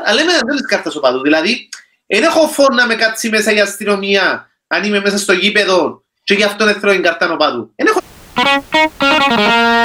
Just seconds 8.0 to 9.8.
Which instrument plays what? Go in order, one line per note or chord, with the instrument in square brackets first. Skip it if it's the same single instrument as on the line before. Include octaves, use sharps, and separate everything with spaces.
[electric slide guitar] B3
C#4
D#4
C#4
D#4
C#4
A#3
G#3
A#3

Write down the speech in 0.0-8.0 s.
αλλά είμαι δεν της κάρτας οπαδού. Δηλαδή, δεν έχω φόνο να με κάτσει μέσα για αστυνομία, αν είμαι μέσα στο γήπεδο και γι' αυτό δεν θέλω την κάρτα οπαδού. Δεν έχω